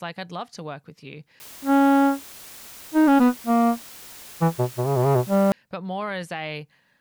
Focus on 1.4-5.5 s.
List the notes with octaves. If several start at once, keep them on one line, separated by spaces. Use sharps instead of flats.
C#4
D#4
C#4
B3
A#3
E3
B2
B2
C#3
B2
C#3
B2
G3